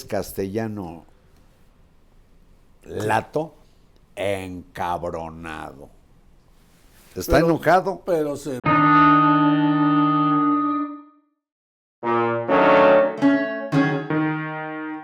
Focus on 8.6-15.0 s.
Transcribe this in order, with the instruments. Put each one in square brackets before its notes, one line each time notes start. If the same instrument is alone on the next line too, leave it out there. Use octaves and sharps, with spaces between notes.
[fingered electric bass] D#3 [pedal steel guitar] D4 D#4
[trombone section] A#2
D#3 F#3 A3 C#4 D4
[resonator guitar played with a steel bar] A3 C#4
D#3 F#3 C#4 G#4
[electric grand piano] D#3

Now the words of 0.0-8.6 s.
castellano lato, encabronado. Está Pero- enojado. Pero se